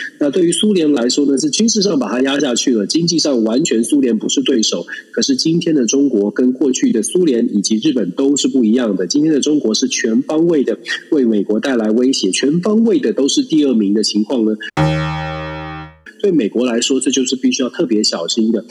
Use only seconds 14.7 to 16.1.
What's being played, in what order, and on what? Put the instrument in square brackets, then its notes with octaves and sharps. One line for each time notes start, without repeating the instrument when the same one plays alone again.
[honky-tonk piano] D#2